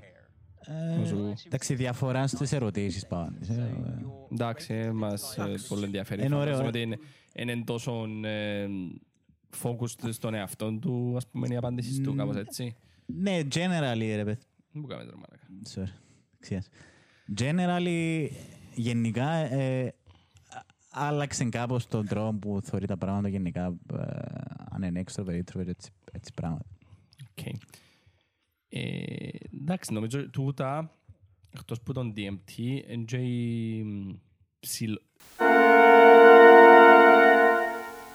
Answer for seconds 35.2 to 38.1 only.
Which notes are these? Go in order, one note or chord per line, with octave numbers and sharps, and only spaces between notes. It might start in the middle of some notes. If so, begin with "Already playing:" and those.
A3 A#3 C#4 F4 A#4 F#5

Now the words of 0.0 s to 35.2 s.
compare? Όσο- Εντάξει, διαφορά στις ερωτήσεις πάνω. So your Εντάξει, ε, μας ε, πολύ ενδιαφέρει. Είναι ωραίο, Φαντάζομαι ε. ότι είναι, είναι τόσο ε, focused στον εαυτό του, ας πούμε, η απάντηση του, κάπως έτσι. Ναι, generally, ρε παιδί. Δεν μου κάνετε ρε μαλακά. Sorry. Ξέρεις. Generally, γενικά, ε, α- άλλαξε κάπως τον τρόπο που θεωρεί τα πράγματα γενικά, ε, αν είναι extrovert, introvert, έτσι, έτσι πράγματα. Οκ. Ε, εντάξει, νομίζω τούτα, εκτός που τον DMT, είναι και η ψιλο-